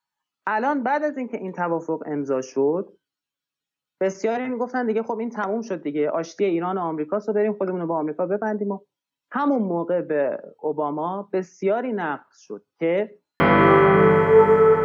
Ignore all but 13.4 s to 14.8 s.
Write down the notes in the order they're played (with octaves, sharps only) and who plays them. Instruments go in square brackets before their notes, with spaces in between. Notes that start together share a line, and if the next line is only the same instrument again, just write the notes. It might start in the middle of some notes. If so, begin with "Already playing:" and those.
Already playing: [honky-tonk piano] G1 G2 E3
[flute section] G4
A4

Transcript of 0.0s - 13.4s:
الان بعد از اینکه این توافق امضا شد بسیاری می‌گفتن دیگه خب این تموم شد دیگه آشتی ایران و آمریکا رو بریم خودمون رو با آمریکا ببندیم و همون موقع به اوباما بسیاری نقد شد که